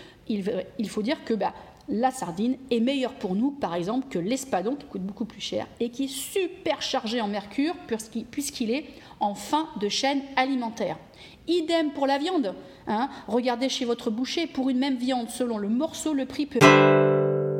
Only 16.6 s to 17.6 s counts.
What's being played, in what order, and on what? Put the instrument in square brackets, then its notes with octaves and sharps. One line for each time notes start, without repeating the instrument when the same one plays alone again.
[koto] D3 G3 B4 C5 E5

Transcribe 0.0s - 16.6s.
Il, faut dire que bah, la sardine est meilleure pour nous, par exemple, que l'espadon, qui coûte beaucoup plus cher et qui est super chargé en mercure, puisqu'il est en fin de chaîne alimentaire. Idem pour la viande. Hein. Regardez chez votre boucher, pour une même viande, selon le morceau, le prix peut